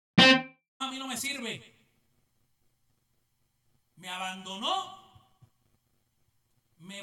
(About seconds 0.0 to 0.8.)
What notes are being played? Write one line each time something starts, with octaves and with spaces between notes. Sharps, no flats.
C4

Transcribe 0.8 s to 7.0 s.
a mí no me sirve me abandonó, me